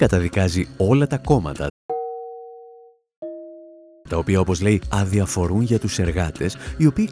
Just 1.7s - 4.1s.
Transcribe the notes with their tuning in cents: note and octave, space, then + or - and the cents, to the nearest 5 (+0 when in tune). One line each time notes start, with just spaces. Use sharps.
A#4 +0 F#5 +30
E4 +35 D#5 +0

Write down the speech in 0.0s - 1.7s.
καταδικάζει όλα τα κόμματα